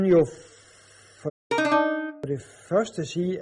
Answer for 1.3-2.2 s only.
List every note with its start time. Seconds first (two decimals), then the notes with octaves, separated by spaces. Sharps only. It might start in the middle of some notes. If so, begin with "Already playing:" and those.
1.51 A#4
1.58 D#4
1.65 D4
1.72 D#4